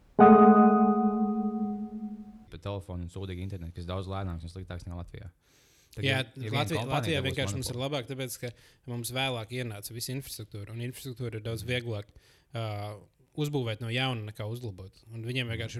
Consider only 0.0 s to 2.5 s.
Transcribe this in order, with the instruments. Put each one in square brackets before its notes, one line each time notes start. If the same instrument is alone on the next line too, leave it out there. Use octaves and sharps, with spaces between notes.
[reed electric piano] G#3 A3 F#5 D#6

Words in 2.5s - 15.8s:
par telefonu un sūdīgu internetu, kas daudz lēnāks un sliktāks nekā Latvijā. Tad, Jā, ja- ja viena Latvijā, vienkārši mums ir labāk, tāpēc ka mums vēlāk ienāca visa infrastruktūra. Un infrastruktūra ir daudz vieglāk uh, uzbūvēt no jauna nekā uzlabot. Un viņiem vienkārši